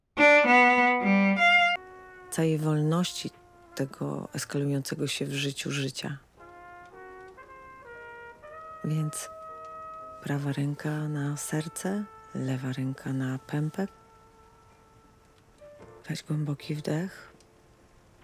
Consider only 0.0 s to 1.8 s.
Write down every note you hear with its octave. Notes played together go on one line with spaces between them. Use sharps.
D4
B3
G3
F5